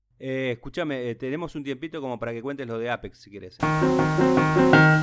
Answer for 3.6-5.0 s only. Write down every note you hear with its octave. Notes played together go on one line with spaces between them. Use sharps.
D#3
F#3 C4
D#3
F#3 C4
D#3
F#3 C4
D#3